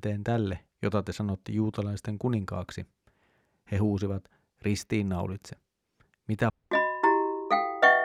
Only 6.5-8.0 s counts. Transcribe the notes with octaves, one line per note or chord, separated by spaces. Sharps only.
F#4 D#5 B5
E4 F#4 G4 A#5
A4 F5 G5
B4 D#5 E5 F#5 G5 C#6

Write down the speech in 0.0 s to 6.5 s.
teen tälle, jota te sanotte juutalaisten kuninkaaksi? He huusivat, ristiinnaulitse. Mitä